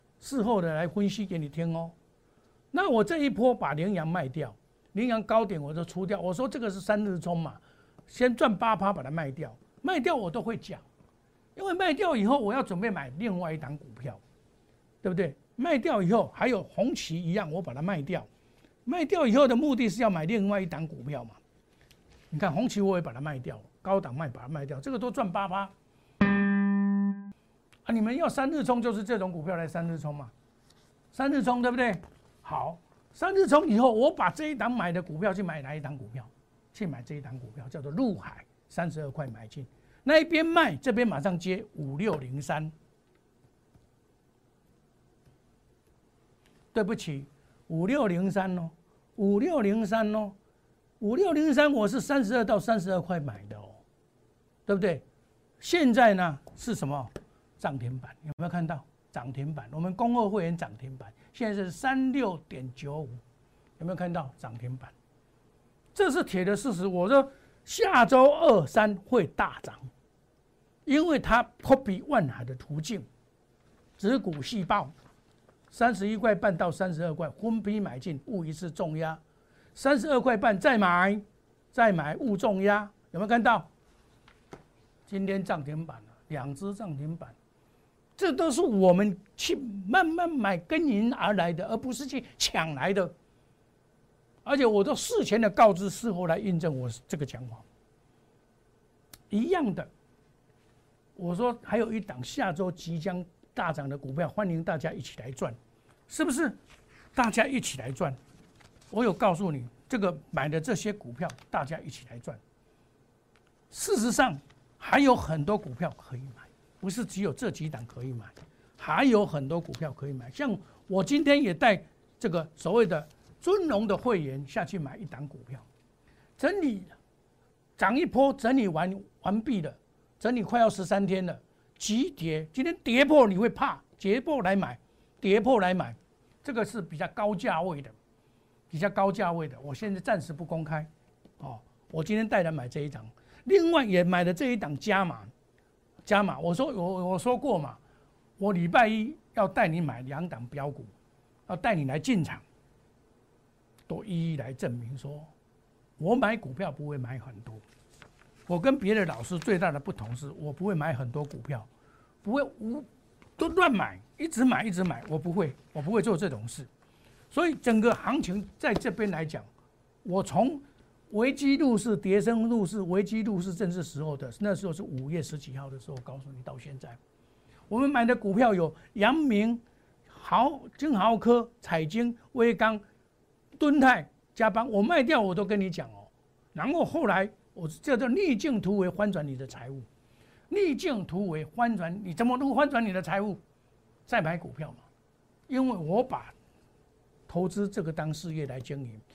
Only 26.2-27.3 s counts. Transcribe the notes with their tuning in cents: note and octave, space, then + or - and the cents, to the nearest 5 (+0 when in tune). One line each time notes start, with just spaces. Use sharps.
G3 +30